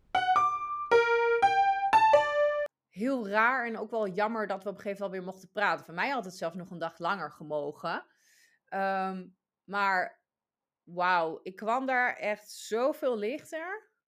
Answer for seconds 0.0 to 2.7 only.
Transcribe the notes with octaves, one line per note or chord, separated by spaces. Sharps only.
F#5
D6
A#4
G5
A5
D5